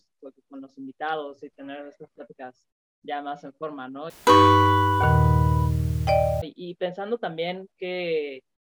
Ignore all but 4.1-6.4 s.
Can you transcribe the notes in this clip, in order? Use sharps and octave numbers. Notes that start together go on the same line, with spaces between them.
G2 D#4 G4 B4 C#6
D#2 A#2 D#3
D5 D#5 G5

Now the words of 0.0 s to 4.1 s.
con los invitados y tener estas pláticas ya más en forma, ¿no?